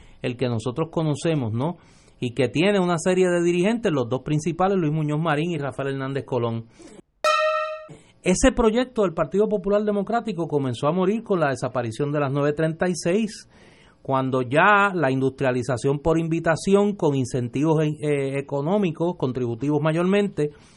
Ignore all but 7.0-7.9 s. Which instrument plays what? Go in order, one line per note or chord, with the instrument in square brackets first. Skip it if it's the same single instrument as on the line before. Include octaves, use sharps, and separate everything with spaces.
[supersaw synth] D#5 E6